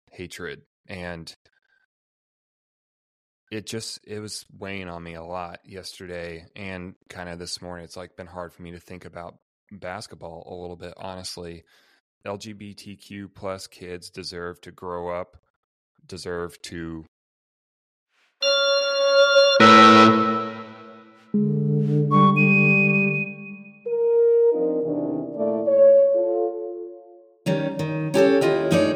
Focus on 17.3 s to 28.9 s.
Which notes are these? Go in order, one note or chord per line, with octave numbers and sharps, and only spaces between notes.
C#5 F6
A2 A3 A#4 B4 E6
D3 G#3
G3 C#6
G3 D#7
A#4
F3 C4 D4 D#4 F4
E2 C3 D#3 E3 D4
A#2 A3 E4 D5
C#5
F4 A4
D#3 G3 C#4
D#3
C#4 G4 A4 C#5
D#2 E4 F4 D#5 G5
G2 A3 D#4 G#4 C#5 D5